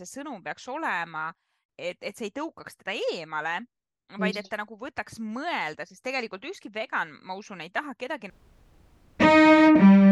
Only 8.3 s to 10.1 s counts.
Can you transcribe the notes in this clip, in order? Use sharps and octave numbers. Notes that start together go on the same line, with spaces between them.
D#4
G3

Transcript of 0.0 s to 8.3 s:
see sõnum peaks olema, et, et see ei tõukaks teda eemale vaid et ta nagu võtaks mõelda, sest tegelikult ükski vegan, ma usun, ei taha kedagi